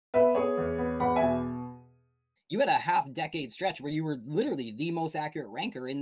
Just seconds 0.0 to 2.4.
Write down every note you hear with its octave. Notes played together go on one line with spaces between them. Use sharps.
B3 B4 E5
B3 G#4 C#5
E2
B3
E2 F#5 B5
E5 G#5
B2